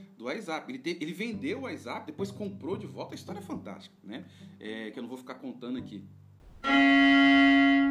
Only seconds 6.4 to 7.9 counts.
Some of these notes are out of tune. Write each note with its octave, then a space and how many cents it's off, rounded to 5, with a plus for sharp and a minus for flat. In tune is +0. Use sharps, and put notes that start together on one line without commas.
C#4 +0 F5 -20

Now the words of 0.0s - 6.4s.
do WhatsApp. Ele, ele vendeu o WhatsApp, depois comprou de volta. A história é fantástica, né? É, que eu não vou ficar contando aqui.